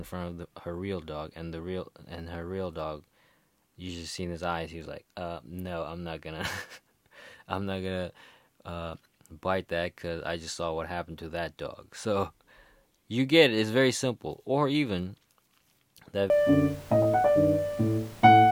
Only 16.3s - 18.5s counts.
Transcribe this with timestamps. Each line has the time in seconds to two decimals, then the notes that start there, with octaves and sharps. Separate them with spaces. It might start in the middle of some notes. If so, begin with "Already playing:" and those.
Already playing: D5
16.46 F#2 D3
16.91 A2 D#5
17.02 D#5
17.13 F#5
17.24 D5
17.35 G2 D#3
17.79 A2
18.23 A2 F#5